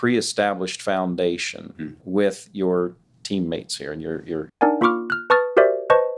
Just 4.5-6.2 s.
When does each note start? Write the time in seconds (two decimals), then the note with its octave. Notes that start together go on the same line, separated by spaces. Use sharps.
4.61 D4 D#4 A#4 D5 F#5 G#5
4.81 A#3 F4 B5 C#6 D6 F6
5.10 F6 F#6
5.30 B4 A5 C#6 D#6 F6 A6
5.57 F#4 G4 A#4 C5 D5 E5
5.90 B4 C5 D#5 A5 C#6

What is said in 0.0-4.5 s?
pre-established foundation hmm. with your teammates here and your, your